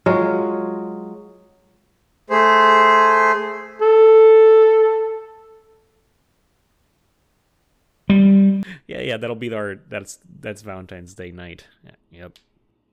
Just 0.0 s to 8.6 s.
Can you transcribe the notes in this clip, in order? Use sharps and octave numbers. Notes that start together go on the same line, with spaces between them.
F#3 G#3 F4
A3 G#4 C5
A4
G3